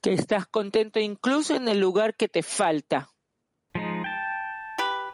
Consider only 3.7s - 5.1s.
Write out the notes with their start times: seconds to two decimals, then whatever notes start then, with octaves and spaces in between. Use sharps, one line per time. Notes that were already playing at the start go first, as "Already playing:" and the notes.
3.75 F3 G#3 D#4
4.04 G5 A5
4.78 G4 B4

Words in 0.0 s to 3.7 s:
que estás contento incluso en el lugar que te falta.